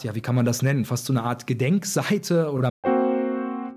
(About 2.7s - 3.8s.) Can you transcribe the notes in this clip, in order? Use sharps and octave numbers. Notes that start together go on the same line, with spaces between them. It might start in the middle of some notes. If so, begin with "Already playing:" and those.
A#3 C4 F#4 C5 G5